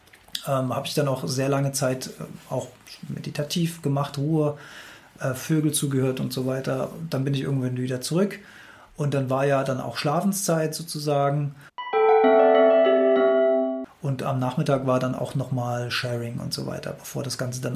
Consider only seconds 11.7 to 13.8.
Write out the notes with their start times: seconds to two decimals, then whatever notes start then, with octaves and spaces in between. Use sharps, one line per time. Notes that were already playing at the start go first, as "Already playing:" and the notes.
11.78 B5
11.93 A4 G5
12.09 F#5
12.24 C4 E5
12.39 D5
12.54 C4 E5
12.70 D5
12.85 G4 E5
13.16 C4 E5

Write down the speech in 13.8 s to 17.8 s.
und am Nachmittag war dann auch nochmal Sharing und so weiter, bevor das Ganze dann